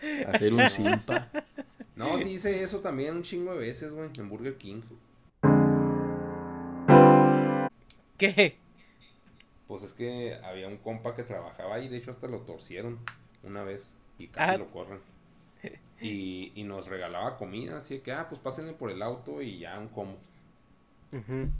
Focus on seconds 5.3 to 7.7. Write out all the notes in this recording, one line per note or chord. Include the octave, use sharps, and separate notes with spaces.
F2 D3 G#3
D3 G3 C4 F4 B4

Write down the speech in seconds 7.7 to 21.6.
¿Qué? Pues es que había un compa que trabajaba ahí, de hecho hasta lo torcieron una vez y casi Ah. lo corren. Y, y nos regalaba comida, así que, ah, pues pásenle por el auto y ya un combo. Ujú.